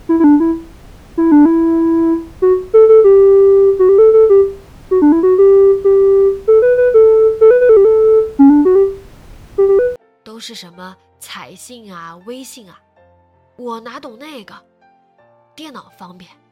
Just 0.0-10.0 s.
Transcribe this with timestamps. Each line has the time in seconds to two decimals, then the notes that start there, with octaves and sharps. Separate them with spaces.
0.09 E4
0.20 E4
0.24 D4
0.40 E4
1.18 E4
1.32 D4
1.45 E4
2.42 F#4
2.74 A4
2.89 A4
3.04 G4
3.79 F#4
3.89 G4
3.98 A4
4.13 A4
4.30 G4
4.91 F#4
5.02 D4
5.12 E4
5.23 F#4
5.38 G4
5.84 G4
6.48 A4
6.62 B4
6.77 B4
6.94 A4
7.41 A4
7.51 B4
7.61 B4
7.69 A4
7.77 G4
7.85 A4
8.39 C#4
8.50 D4
8.65 F#4
8.75 G4
9.58 G4
9.69 G4
9.79 B4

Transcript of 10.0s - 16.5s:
都是什么彩信啊、微信啊，我哪懂那个。”电脑方便，